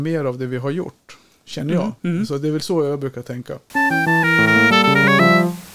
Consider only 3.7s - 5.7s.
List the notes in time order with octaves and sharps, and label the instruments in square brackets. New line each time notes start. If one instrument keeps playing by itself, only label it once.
[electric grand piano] C#4 [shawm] A5
[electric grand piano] E3 [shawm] G5
[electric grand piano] E3 [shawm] A5
[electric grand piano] E3 [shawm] A#4
[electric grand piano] A2
[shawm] A#4
[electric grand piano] A#3
[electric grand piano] G3 [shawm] A4
[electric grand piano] C#3 [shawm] A4
[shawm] A#4
[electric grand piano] G3 [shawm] C#5
[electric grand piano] F3 [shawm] E5